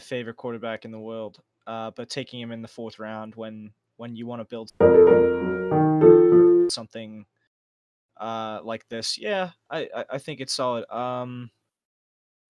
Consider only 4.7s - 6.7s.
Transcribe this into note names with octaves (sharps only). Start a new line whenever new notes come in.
F2 A#4
A4
F2 A#4
F#3
D#3
F3 A4
F3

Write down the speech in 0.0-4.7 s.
favorite quarterback in the world, uh, but taking him in the fourth round when when you want to build